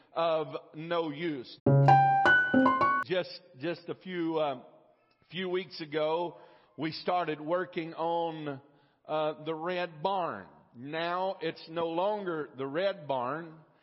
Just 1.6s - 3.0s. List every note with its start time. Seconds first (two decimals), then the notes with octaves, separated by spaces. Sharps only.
1.66 C#3
1.88 G5
2.26 F#6
2.54 C4
2.66 C6
2.81 C#6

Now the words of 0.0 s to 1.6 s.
of no use.